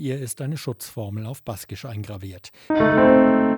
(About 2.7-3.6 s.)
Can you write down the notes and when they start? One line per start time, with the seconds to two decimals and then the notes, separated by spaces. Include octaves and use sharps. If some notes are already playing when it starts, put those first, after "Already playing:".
Already playing: D#4
2.80 A3
2.97 C4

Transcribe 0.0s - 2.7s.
ihr ist eine Schutzformel auf Baskisch eingraviert.